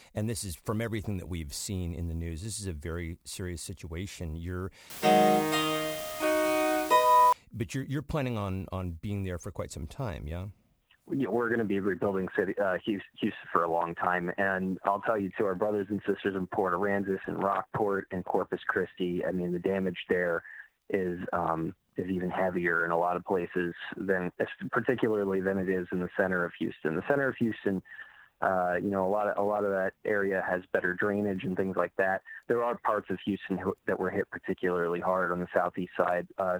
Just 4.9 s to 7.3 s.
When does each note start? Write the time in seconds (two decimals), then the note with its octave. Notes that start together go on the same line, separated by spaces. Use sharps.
5.03 D#3 F#3 G#3
5.52 D#5 F5 C6
6.21 D#4 F#4
6.91 B4 D#5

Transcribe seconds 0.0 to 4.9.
and this is from everything that we've seen in the news. This is a very serious situation. You're,